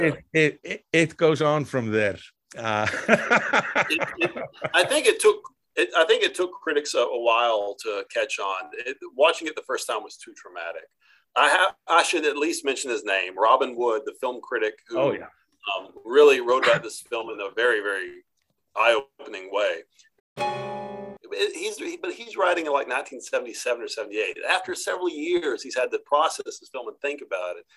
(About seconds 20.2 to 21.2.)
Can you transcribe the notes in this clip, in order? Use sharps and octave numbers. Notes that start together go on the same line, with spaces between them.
C2 G3 G#3 F#4 G#4 G#5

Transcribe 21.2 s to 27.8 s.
he's but he's writing in like 1977 or 78 after several years he's had to process this film and think about it.